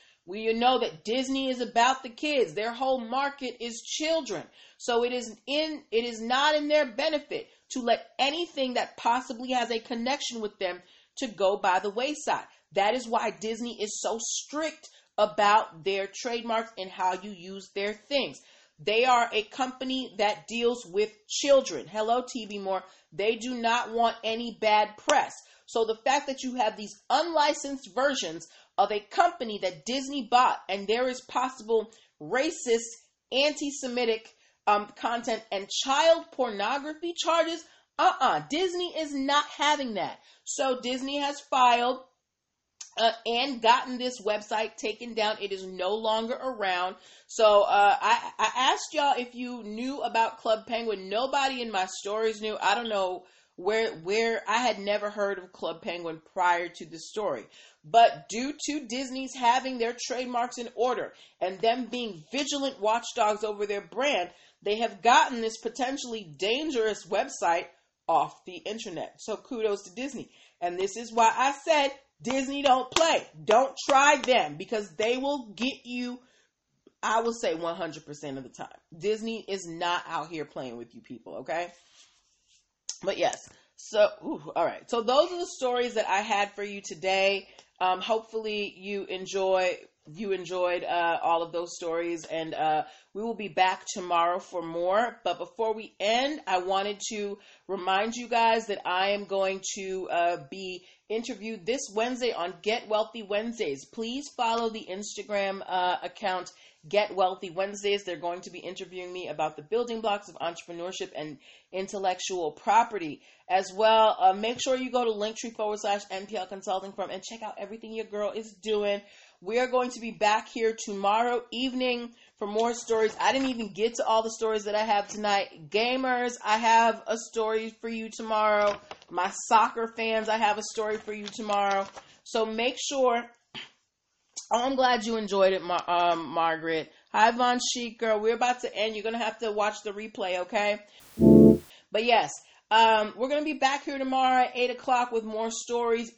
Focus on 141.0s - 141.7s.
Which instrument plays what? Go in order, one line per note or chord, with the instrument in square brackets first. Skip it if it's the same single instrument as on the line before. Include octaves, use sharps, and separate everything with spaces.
[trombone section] E2 D3 F3 A3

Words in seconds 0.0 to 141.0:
We know that Disney is about the kids. Their whole market is children. So it is in it is not in their benefit to let anything that possibly has a connection with them to go by the wayside. That is why Disney is so strict about their trademarks and how you use their things. They are a company that deals with children. Hello, TV More. They do not want any bad press. So the fact that you have these unlicensed versions of a company that Disney bought and there is possible racist, anti Semitic um, content and child pornography charges, uh uh-uh. uh Disney is not having that. So Disney has filed uh, and gotten this website taken down. It is no longer around. So uh, I, I asked y'all if you knew about Club Penguin. Nobody in my stories knew. I don't know where where I had never heard of Club Penguin prior to the story. But due to Disney's having their trademarks in order and them being vigilant watchdogs over their brand, they have gotten this potentially dangerous website off the internet. So kudos to Disney. And this is why I said Disney don't play. Don't try them because they will get you, I will say 100% of the time. Disney is not out here playing with you people, okay? But yes, so, ooh, all right. So those are the stories that I had for you today. Um, hopefully you enjoy you enjoyed uh, all of those stories. And uh, we will be back tomorrow for more. But before we end, I wanted to remind you guys that I am going to uh, be interviewed this Wednesday on Get Wealthy Wednesdays. Please follow the Instagram uh, account Get Wealthy Wednesdays. They're going to be interviewing me about the building blocks of entrepreneurship and intellectual property. As well, uh, make sure you go to linktree forward slash NPL consulting firm and check out everything your girl is doing. We are going to be back here tomorrow evening for more stories. I didn't even get to all the stories that I have tonight. Gamers, I have a story for you tomorrow. My soccer fans, I have a story for you tomorrow. So make sure. Oh, I'm glad you enjoyed it, um, Margaret. Hi, Von Chic girl. We're about to end. You're gonna have to watch the replay, okay?